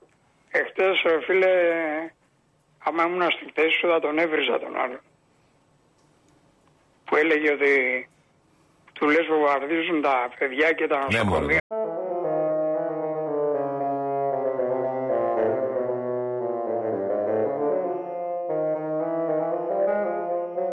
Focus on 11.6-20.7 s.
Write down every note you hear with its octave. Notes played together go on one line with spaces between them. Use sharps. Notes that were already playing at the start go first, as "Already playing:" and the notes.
A3
E3
F#3
F3
D#3
D#3
E3
D#3
D#3
D#3
D3
C#3
C#3
C3
C3
B2
C3
C3
A#2
A2
C3
C3
B2
B2
A#2
A2
A#2
A2
G2
G#2
A2
C#3
D3
F#3
F3
D#3
D#3
E3
D#3
E3
F3
G3
G#3
F3
F3
F#3